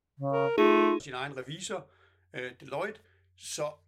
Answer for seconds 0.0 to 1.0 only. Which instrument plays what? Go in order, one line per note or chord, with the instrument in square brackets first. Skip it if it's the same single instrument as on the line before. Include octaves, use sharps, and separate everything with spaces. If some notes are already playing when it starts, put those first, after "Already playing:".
[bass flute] C#3
[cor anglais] A#4
[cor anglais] A3 [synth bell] D#4 G#4 D#7 [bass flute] F4